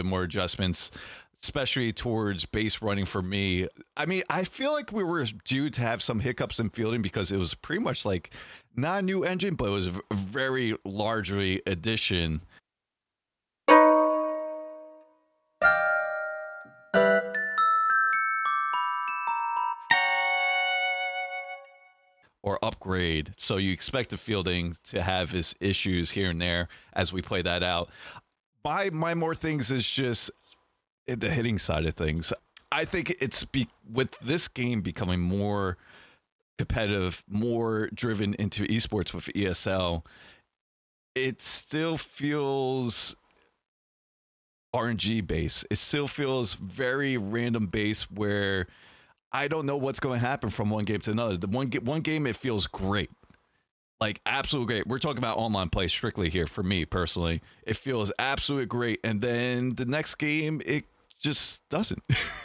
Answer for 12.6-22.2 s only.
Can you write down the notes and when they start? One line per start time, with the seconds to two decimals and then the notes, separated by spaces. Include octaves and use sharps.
13.68 D#4 B4 C#5
15.62 D5 D#5 F5 G5
16.94 G3 B4 E5 F#6
17.35 A6
17.58 E6
17.90 G6
18.13 C#7
18.45 D6
18.74 B5
19.08 E7
19.27 A#5
19.57 B5
19.91 C#5 F#5 G5 A#5